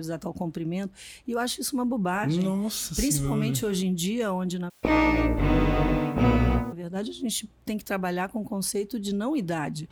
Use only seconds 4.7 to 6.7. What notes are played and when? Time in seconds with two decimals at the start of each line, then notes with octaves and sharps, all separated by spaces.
4.85 A#1 D4 D#4
5.38 F#1 D3 D#3 B3
6.17 B1 A#2 B3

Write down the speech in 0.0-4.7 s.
usar tal comprimento. E eu acho isso uma bobagem. Nossa Principalmente Senhora. hoje em dia, onde na